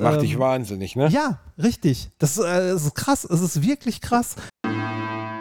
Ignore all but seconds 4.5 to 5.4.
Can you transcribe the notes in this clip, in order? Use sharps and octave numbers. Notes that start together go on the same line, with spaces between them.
A2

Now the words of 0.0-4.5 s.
Macht ähm, dich wahnsinnig, ne? Ja, richtig. Das, äh, das ist krass. Es ist wirklich krass.